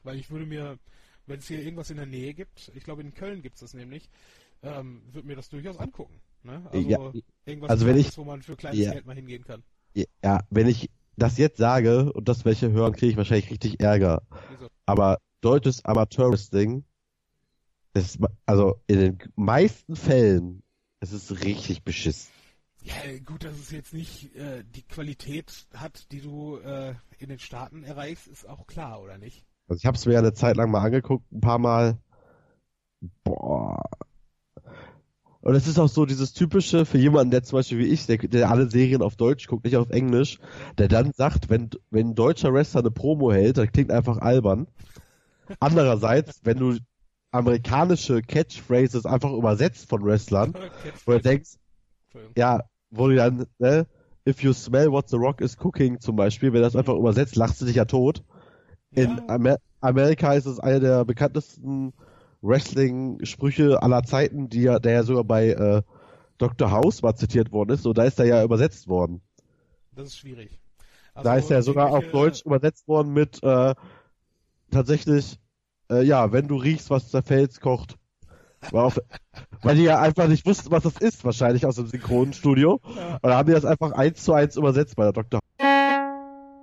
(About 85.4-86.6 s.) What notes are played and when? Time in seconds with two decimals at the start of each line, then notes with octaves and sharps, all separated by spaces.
85.61 C#4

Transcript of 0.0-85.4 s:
Weil ich würde mir, wenn es hier irgendwas in der Nähe gibt, ich glaube in Köln gibt es das nämlich, ähm, würde mir das durchaus angucken. Ne? Also Ja, irgendwas, also wenn Kleines, ich- wo man für kleines Ja. Geld mal hingehen kann. Ja, wenn ich das jetzt sage und das welche hören, kriege ich wahrscheinlich richtig Ärger. Aber deutsches Amateurwrestling also in den meisten Fällen, es ist richtig beschissen. Ja, gut, dass es jetzt nicht äh, die Qualität hat, die du äh, in den Staaten erreichst, ist auch klar, oder nicht? Also ich habe es mir ja eine Zeit lang mal angeguckt, ein paar Mal. Boah. Und es ist auch so dieses typische für jemanden, der zum Beispiel wie ich, der, der alle Serien auf Deutsch guckt, nicht auf Englisch, der dann sagt, wenn, wenn ein deutscher Wrestler eine Promo hält, das klingt einfach albern. Andererseits, wenn du amerikanische Catchphrases einfach übersetzt von Wrestlern, wo du denkst, ja, wo du dann, ne, if you smell what the rock is cooking zum Beispiel, wenn das einfach übersetzt, lachst du dich ja tot. In Ja. Amer Amerika ist es einer der bekanntesten Wrestling-Sprüche aller Zeiten, die ja, der ja sogar bei äh, Dr. House mal zitiert worden ist, und da ist er ja übersetzt worden. Das ist schwierig. da Also ist er sogar auf Deutsch übersetzt worden mit äh, tatsächlich, äh, ja, wenn du riechst, was zerfällt, kocht. Auf, weil die ja einfach nicht wussten, was das ist, wahrscheinlich aus dem Synchronstudio. Ja. Und da haben die das einfach eins zu eins übersetzt bei der Dr.